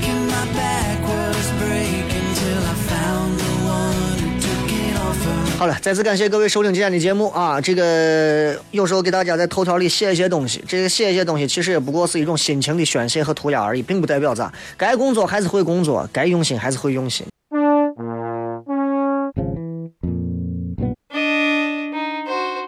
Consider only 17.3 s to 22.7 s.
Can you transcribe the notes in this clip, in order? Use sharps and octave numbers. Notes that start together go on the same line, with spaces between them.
D4
A#2
C#4
G#1 C#3 F3
E3
F2 A#2
B1 G2 A#2 B3
D4 D#5
D#4
F#4 C5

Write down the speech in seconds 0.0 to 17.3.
好了，再次感谢各位收听今天的节目啊！这个有时候给大家在头条里写一些东西，这个写一些东西其实也不过是一种心情的宣泄和涂鸦而已，并不代表咋。该工作还是会工作，该用心还是会用心。